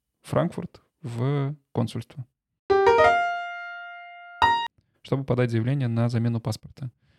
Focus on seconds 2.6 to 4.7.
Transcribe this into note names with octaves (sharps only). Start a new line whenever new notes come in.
G4
A#4
D#5
F5
A#5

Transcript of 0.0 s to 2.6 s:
Франкфурт, в консульство,